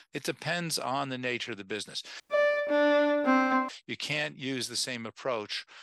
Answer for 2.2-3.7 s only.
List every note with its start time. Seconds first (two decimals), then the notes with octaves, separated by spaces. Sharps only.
2.32 D5
2.70 D4
3.25 C4